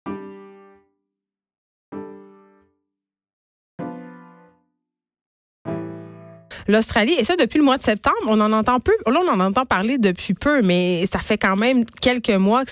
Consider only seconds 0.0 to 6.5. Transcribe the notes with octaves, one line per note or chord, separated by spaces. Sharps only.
G3 D4 G4
G3 D4 A4
F3 B3 D4 F4
A2 E3 G3